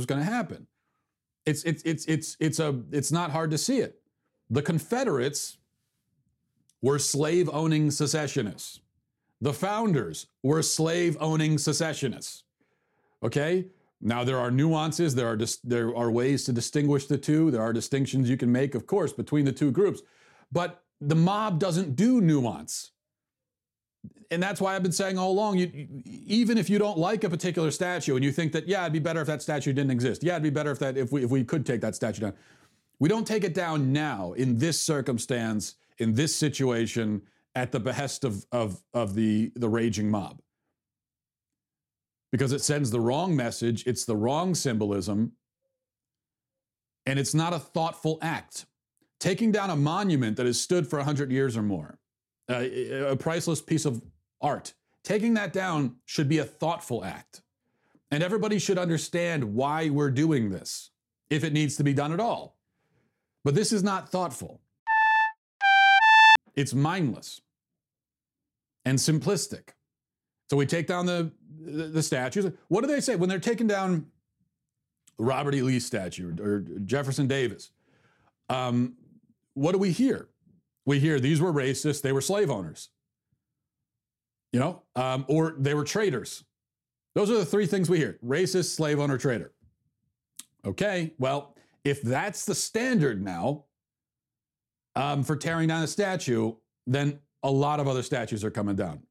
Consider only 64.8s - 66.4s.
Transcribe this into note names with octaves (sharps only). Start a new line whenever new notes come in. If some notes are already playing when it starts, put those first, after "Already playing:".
A5
G5
A5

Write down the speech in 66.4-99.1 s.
it's mindless and simplistic. So we take down the, the, the statues. What do they say when they're taking down Robert E. Lee statue or, or Jefferson Davis? Um, what do we hear? We hear these were racist, they were slave owners, you know, um, or they were traitors. Those are the three things we hear racist, slave owner, traitor. Okay, well, if that's the standard now um, for tearing down a statue, then a lot of other statues are coming down,